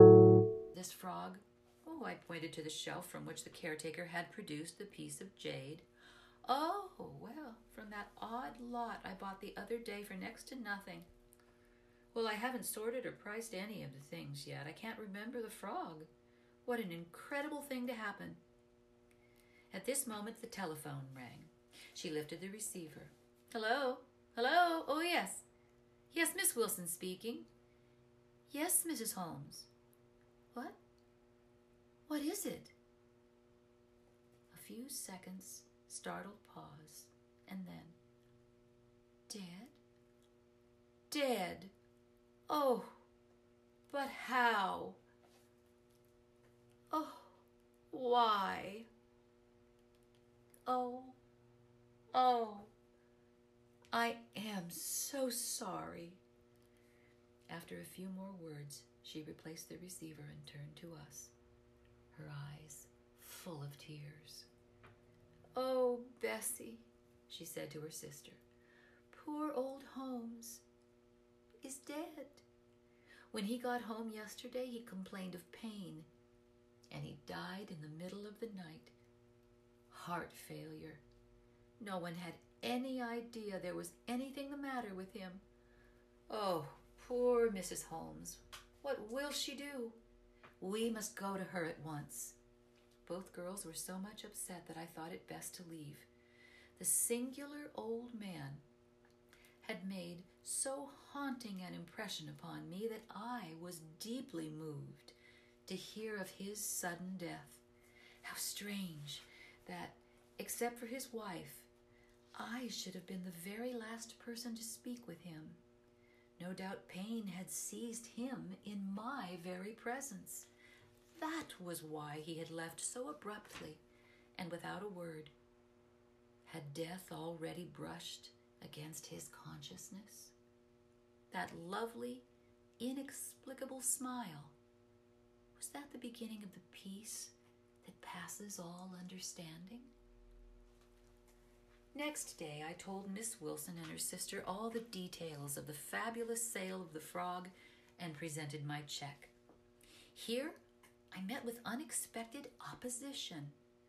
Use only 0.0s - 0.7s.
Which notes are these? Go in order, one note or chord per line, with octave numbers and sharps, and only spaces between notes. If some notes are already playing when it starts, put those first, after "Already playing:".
Already playing: A2 F#3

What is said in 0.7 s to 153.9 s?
this frog? Oh, I pointed to the shelf from which the caretaker had produced the piece of jade. Oh, well, from that odd lot I bought the other day for next to nothing. Well, I haven't sorted or priced any of the things yet. I can't remember the frog. What an incredible thing to happen. At this moment, the telephone rang. She lifted the receiver. Hello? Hello? Oh, yes. Yes, Miss Wilson speaking. Yes, Mrs. Holmes. What? What is it? A few seconds, startled pause, and then, Dead? Dead? Oh, but how? Oh, why? Oh, oh, I am so sorry. After a few more words, she replaced the receiver and turned to us, her eyes full of tears. Oh, Bessie, she said to her sister, poor old Holmes is dead. When he got home yesterday, he complained of pain, and he died in the middle of the night. Heart failure. No one had any idea there was anything the matter with him. Oh, poor Mrs. Holmes. What will she do? We must go to her at once. Both girls were so much upset that I thought it best to leave. The singular old man had made so haunting an impression upon me that I was deeply moved to hear of his sudden death. How strange that, except for his wife, I should have been the very last person to speak with him. No doubt pain had seized him in my very presence. That was why he had left so abruptly and without a word. Had death already brushed against his consciousness? That lovely, inexplicable smile, was that the beginning of the peace that passes all understanding? Next day, I told Miss Wilson and her sister all the details of the fabulous sale of the frog and presented my check. Here, I met with unexpected opposition.